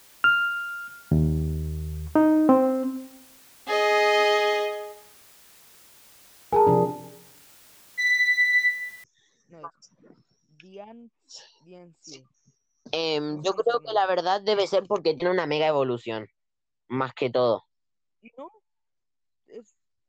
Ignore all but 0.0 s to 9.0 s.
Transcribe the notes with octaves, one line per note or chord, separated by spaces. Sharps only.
F6
D#2
D#4
C4
G#4 D#5
G#4 A#4 G#5 A5
C3 F3 D4
B6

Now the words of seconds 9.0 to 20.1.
No es Dian Diancie. No yo creo que la verdad debe ser porque tiene una mega evolución, más que todo. Y no, es